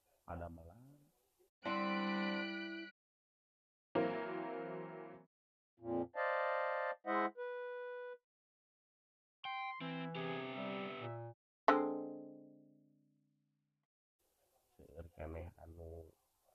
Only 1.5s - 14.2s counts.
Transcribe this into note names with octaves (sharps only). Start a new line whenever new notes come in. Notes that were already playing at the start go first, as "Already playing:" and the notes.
D3 G3 C4 E4 F#6 B6 D7
E3 F#3 A#3 C4 A#4
F2 A#2
C5 D5 D#5 F5 A5
G#3 E4 C5 D#5 E5 F#5
B4
G5 C6
E3 C4 E4
C3 B3 G4 G#4
G3 E5
A#2
D3 G#3 C4